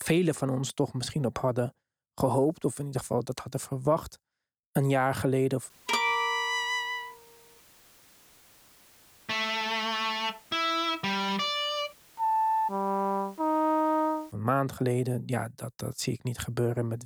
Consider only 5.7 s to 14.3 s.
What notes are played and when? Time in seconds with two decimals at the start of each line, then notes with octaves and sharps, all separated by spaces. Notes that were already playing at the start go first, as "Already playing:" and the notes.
5.89 A#4 B5 D6
9.30 A3
10.52 E4
11.04 G3
11.39 D5
12.20 A5
12.70 G3
13.40 D#4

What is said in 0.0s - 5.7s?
velen van ons toch misschien op hadden gehoopt. Of in ieder geval dat hadden verwacht. Een jaar geleden of